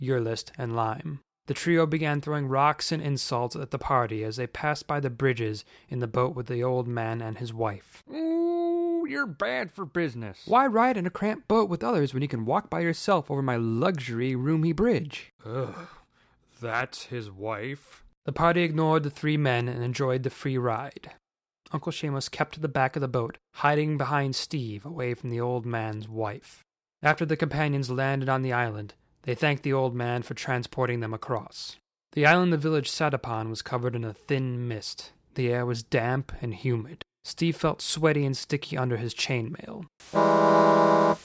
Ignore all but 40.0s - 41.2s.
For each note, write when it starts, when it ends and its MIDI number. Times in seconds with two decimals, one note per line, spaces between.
40.14 41.12 52
40.14 41.12 55
40.14 41.12 56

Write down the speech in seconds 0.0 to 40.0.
Eurlist, and Lime. The trio began throwing rocks and insults at the party as they passed by the bridges in the boat with the old man and his wife. Ooh, you're bad for business. Why ride in a cramped boat with others when you can walk by yourself over my luxury, roomy bridge? Ugh, that's his wife. The party ignored the three men and enjoyed the free ride. Uncle Shameless kept to the back of the boat, hiding behind Steve, away from the old man's wife. After the companions landed on the island, they thanked the old man for transporting them across. The island the village sat upon was covered in a thin mist. The air was damp and humid. Steve felt sweaty and sticky under his chainmail.